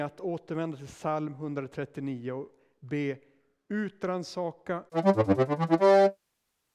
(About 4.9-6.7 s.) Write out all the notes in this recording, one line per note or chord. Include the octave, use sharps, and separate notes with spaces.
E3
G3
A2
G2
C3
D3
E3
E3
G3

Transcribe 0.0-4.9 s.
att återvända till psalm 139 och be Utransaka